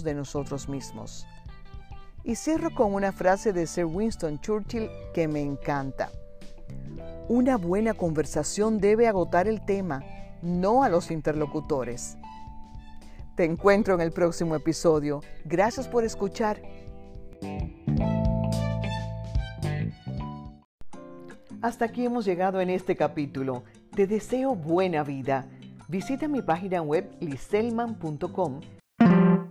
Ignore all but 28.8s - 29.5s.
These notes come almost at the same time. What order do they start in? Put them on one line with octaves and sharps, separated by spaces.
A#3 F3 G3